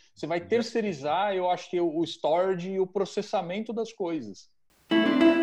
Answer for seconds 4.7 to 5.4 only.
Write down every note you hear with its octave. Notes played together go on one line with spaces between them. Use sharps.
A3 E4
C4 D4
E4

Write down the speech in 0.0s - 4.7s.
Você vai terceirizar, eu acho que o storage e o processamento das coisas.